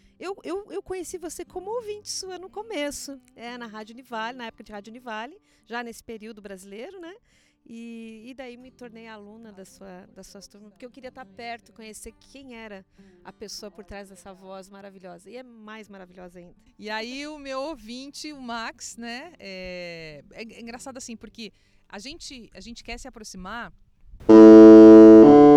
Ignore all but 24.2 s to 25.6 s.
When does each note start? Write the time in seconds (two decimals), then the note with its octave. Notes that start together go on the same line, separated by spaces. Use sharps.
24.29 A2
25.24 D3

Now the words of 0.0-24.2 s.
Eu, eu, eu conheci você como ouvinte sua no começo, é, na Rádio Univale, na época de Rádio Univale, já nesse período brasileiro, né? E, e, daí me tornei aluna da sua, das suas turmas, porque eu queria estar perto, conhecer quem era a pessoa por trás dessa voz maravilhosa. E é mais maravilhosa ainda. E aí o meu ouvinte, o Max, né? É, é engraçado assim, porque a gente, a gente quer se aproximar